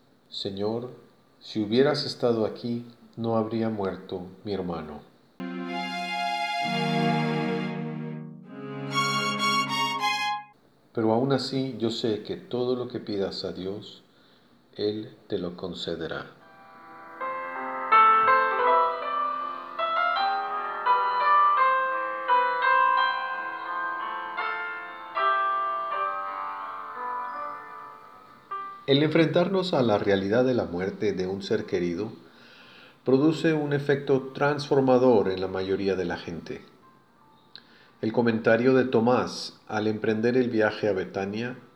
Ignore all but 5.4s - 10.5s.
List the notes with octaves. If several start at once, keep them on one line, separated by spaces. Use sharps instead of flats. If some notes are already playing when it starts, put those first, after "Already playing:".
Already playing: F#3 C4 F4
F5 G#5
D#3 F#3 A#3
C#3 G#3 C4
C#6 F6
C#6 F6
A#5 C#6
G#5 C6